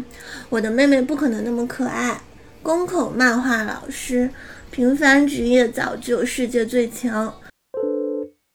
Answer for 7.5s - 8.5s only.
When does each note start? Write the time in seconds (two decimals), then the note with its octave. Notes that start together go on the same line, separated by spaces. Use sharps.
7.74 C5
7.77 A4
7.80 B4
7.83 D4